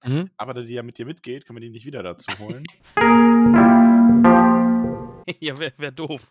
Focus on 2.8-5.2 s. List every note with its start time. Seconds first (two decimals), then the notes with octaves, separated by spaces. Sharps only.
2.97 A#3 G#4 A#4
3.54 G3 E4 F4
4.25 F3 G4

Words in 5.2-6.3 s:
ja, wäre wär doof.